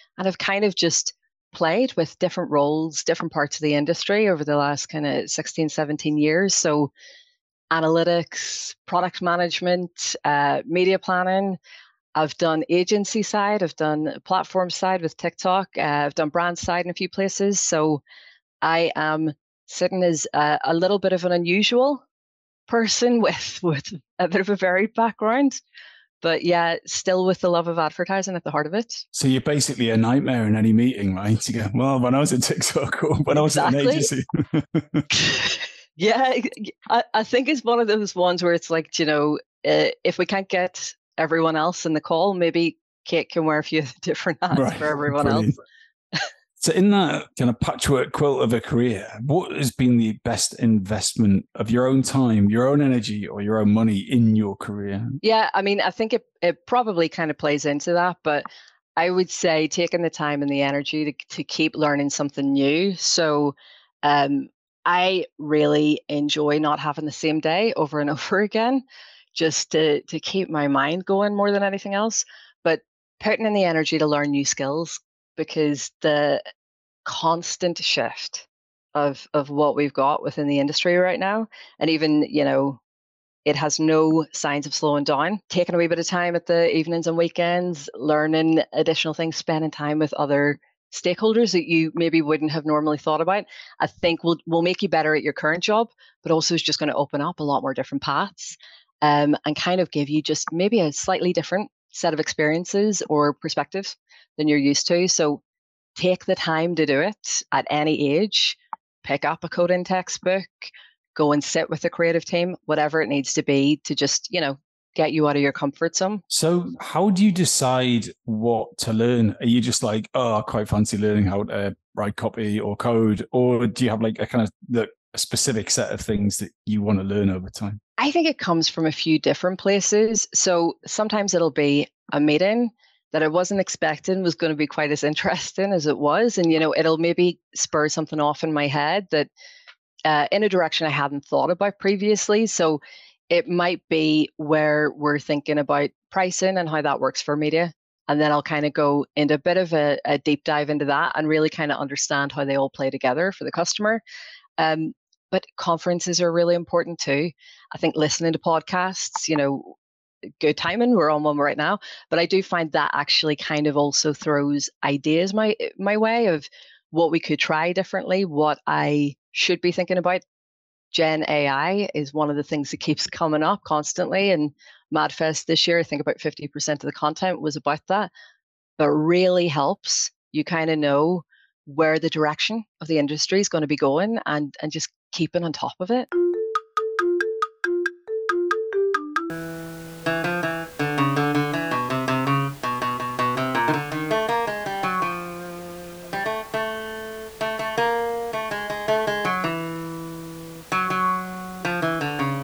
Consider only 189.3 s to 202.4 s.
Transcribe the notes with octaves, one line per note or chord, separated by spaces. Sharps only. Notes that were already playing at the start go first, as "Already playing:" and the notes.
Already playing: E3
E3
F3
E3
D3
C#3
D3
D3
E3
B2
C3
C3
C#3
B2
B2
B2
B2
C3
A#2
D#3
D3
D#3
A3
A#3
G#3
G3
F#3
F3
G3
A3
A3
A3
A3
A#3
A3
G#3
G#3
A3
G#3
F#3
E3
F#3
F#3
F3
E3
D3
C#3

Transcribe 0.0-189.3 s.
and I've kind of just played with different roles, different parts of the industry over the last kind of 16, 17 years. So analytics, product management, uh, media planning. I've done agency side, I've done platform side with TikTok, uh, I've done brand side in a few places. So I am sitting as a, a little bit of an unusual person with with a bit of a varied background but yeah, still with the love of advertising at the heart of it. So you're basically a nightmare in any meeting, right? You go, well, when I was at TikTok or when exactly. I was at an agency. yeah, I, I, think it's one of those ones where it's like, you know, uh, if we can't get everyone else in the call, maybe Cate can wear a few different hats right. for everyone Brilliant. else. So, in that kind of patchwork quilt of a career, what has been the best investment of your own time, your own energy, or your own money in your career? Yeah, I mean, I think it, it probably kind of plays into that, but I would say taking the time and the energy to, to keep learning something new. So, um, I really enjoy not having the same day over and over again, just to, to keep my mind going more than anything else. But putting in the energy to learn new skills because the constant shift of of what we've got within the industry right now and even you know it has no signs of slowing down taking a wee bit of time at the evenings and weekends learning additional things spending time with other stakeholders that you maybe wouldn't have normally thought about i think will will make you better at your current job but also is just going to open up a lot more different paths um, and kind of give you just maybe a slightly different set of experiences or perspectives than you're used to. So take the time to do it at any age. Pick up a coding textbook, go and sit with a creative team, whatever it needs to be to just, you know, get you out of your comfort zone. So, how do you decide what to learn? Are you just like, oh, I quite fancy learning how to write copy or code, or do you have like a kind of the a specific set of things that you want to learn over time? I think it comes from a few different places. So sometimes it'll be a meeting that I wasn't expecting was going to be quite as interesting as it was. And, you know, it'll maybe spur something off in my head that uh, in a direction I hadn't thought about previously. So it might be where we're thinking about pricing and how that works for media. And then I'll kind of go into a bit of a, a deep dive into that and really kind of understand how they all play together for the customer. Um, but conferences are really important too. I think listening to podcasts, you know, good timing. We're on one right now, but I do find that actually kind of also throws ideas my my way of what we could try differently, what I should be thinking about. Gen AI is one of the things that keeps coming up constantly. And MadFest this year, I think about 50% of the content was about that. But really helps you kind of know where the direction of the industry is going to be going and, and just keeping on top of it.